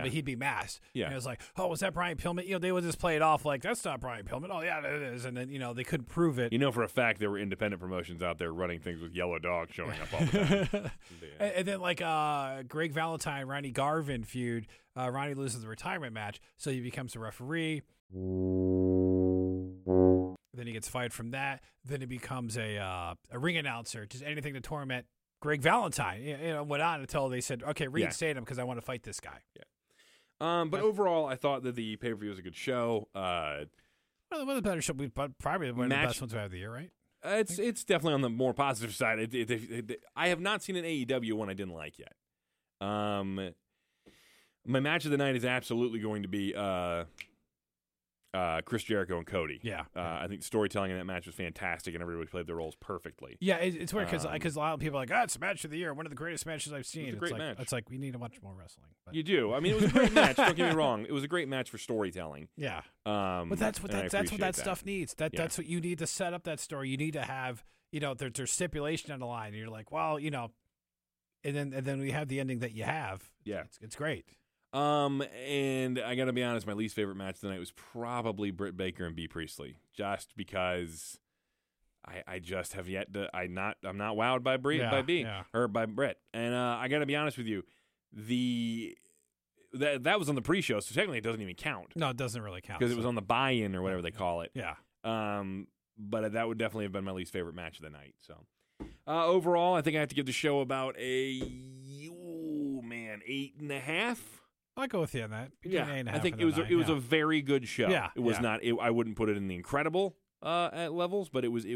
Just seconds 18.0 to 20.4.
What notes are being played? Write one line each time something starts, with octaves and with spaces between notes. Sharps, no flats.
F#2
F#2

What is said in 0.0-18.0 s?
but he'd be masked. Yeah. and it was like, oh, was that Brian Pillman? You know, they would just play it off like that's not Brian Pillman. Oh yeah, it is, and then you know they couldn't prove it. you know for a fact there were independent promotions out there running things with yellow dogs showing up all the time. Yeah. And, and then like uh, Greg Valentine, Ronnie Garvin feud. Uh, Ronnie loses the retirement match, so he becomes a referee.